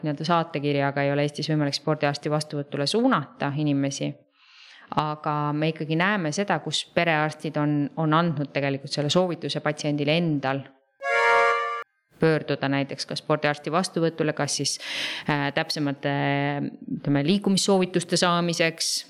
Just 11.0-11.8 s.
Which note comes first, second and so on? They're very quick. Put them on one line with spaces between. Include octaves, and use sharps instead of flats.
C#5 F5 A#4 D5